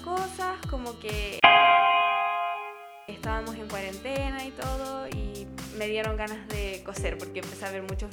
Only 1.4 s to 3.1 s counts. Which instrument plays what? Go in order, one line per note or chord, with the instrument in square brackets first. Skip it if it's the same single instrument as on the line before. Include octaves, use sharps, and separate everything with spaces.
[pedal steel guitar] G#4 F5 G5 C6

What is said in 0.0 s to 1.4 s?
cosas, como que